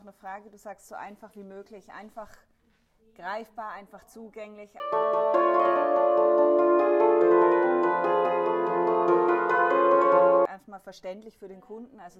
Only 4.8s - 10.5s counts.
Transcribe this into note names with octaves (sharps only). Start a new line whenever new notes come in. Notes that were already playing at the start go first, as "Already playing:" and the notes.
Already playing: D5
A3
A3
F4 C#5
F4
D#5
D5
D4
D4
A3
D4
F4
F4 G#4
A3 A4
F3 C5
B4
A3 A#4
B4
C4
F3 B4
F4 G#4
F4 G#4
A3
F3
A3
F3 A#4
F4 B4
F4 B4
C#4 C5
C#4
C#5
F3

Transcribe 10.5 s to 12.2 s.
einfach mal verständlich für den Kunden. Also